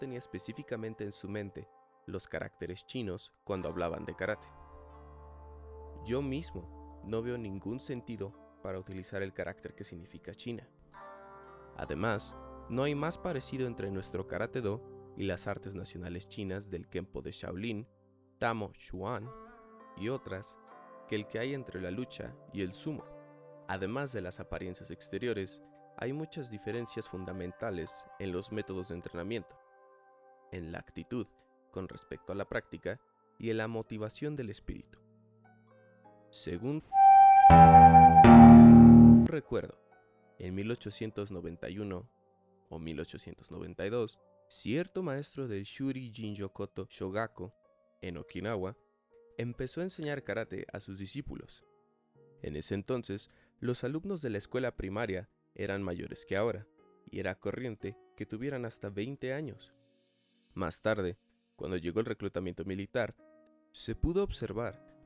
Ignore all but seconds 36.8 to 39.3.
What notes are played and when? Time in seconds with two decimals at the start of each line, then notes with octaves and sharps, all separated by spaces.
36.93 G5
37.50 E2
38.24 D#2 A#2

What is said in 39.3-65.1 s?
recuerdo, en 1891 o 1892, cierto maestro del Shuri Jinjokoto Shogako en Okinawa empezó a enseñar karate a sus discípulos. En ese entonces, los alumnos de la escuela primaria eran mayores que ahora, y era corriente que tuvieran hasta 20 años. Más tarde, cuando llegó el reclutamiento militar, se pudo observar